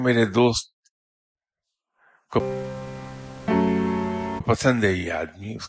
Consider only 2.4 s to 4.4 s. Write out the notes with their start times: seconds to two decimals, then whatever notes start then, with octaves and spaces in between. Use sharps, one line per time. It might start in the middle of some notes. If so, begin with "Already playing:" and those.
Already playing: C3 G3 C4 G4
3.48 F#2 F#3 A3